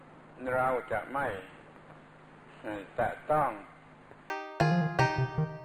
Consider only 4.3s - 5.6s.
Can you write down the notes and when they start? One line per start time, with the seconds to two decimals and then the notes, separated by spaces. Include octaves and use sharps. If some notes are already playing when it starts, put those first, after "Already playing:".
Already playing: D#4 G4
4.60 D#3 F4 G#4
4.71 F3
4.81 D#3
4.99 C3 D#4 G4
5.18 C3
5.38 D#3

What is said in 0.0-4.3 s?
เราจะไม่แตะต้อง